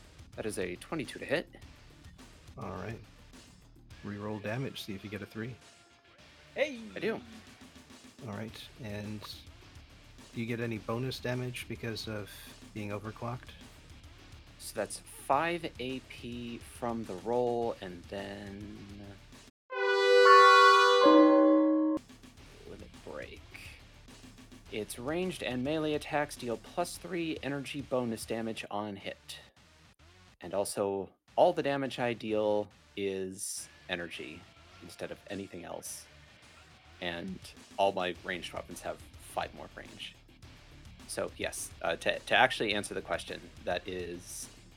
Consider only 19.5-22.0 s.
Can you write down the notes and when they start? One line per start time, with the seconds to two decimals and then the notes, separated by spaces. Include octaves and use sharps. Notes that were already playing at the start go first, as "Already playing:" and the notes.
19.73 G4 B4
20.25 C#6 F6 A6
21.01 D#4 C#5 C6